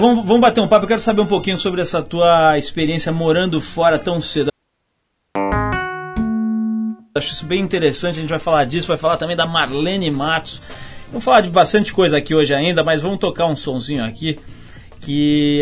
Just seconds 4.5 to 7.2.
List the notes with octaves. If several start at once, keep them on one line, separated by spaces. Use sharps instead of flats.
G2
A1 G#3 C4
D#3 F#4
A3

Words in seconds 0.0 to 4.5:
vamos, vamos bater um papo. Eu quero saber um pouquinho sobre essa tua experiência morando fora tão cedo.